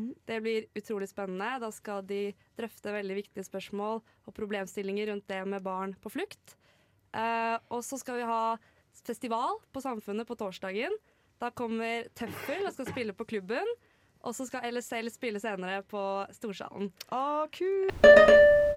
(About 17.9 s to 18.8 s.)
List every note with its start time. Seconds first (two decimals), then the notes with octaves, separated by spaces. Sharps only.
18.04 D5
18.16 D#5
18.28 D5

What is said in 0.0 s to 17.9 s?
Det blir utrolig spennende. Da skal de drøfte veldig viktige spørsmål og problemstillinger rundt det med barn på flukt. Eh, og så skal vi ha festival på Samfunnet på torsdagen. Da kommer Tøffel og skal spille på klubben. Og så skal LSL spille senere på Storsalen. Å, kult!